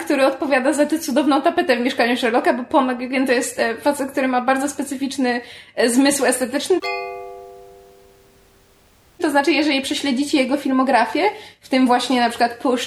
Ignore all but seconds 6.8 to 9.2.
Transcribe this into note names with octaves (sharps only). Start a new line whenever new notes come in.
G4 B4 F5 G#5 D#7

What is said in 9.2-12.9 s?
to znaczy jeżeli prześledzicie jego filmografię, w tym właśnie na przykład Push